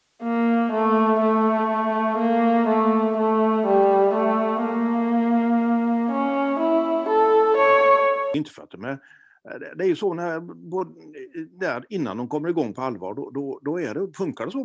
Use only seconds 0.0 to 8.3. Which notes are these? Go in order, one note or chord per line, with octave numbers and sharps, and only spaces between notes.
A#3
A3
A3
A#3
A3
A3
G3
A3
A#3
C#4
E4
A4
C#5